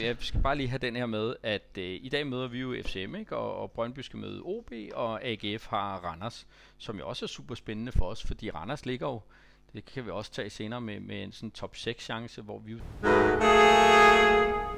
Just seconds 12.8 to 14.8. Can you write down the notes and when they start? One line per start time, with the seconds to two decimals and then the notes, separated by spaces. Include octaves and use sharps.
13.04 G#2 F#3 G#3 A3 B4
13.40 F#3 A3 A#3 G#4